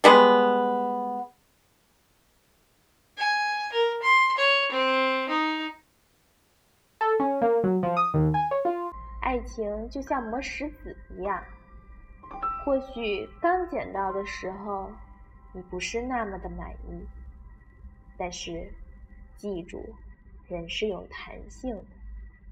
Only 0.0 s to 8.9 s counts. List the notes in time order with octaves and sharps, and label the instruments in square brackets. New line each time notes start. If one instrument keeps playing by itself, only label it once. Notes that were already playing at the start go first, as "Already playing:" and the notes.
[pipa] G3 G#3 B3
[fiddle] G#5
A#4
C6
C#5
C4
D#4
[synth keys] A4
C#4
A#3
F#3
F3
D#6
D#2
G#5
C#5
F4